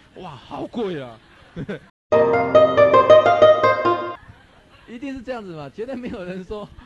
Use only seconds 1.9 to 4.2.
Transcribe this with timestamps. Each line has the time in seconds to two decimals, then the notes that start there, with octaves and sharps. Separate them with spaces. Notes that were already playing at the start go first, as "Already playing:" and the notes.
2.12 F2 C3 G3 A#3 D#5
2.33 F5
2.55 D#5
2.77 D5
2.93 C5
3.10 D#5
3.26 F5
3.42 D#5
3.63 C5
3.85 F4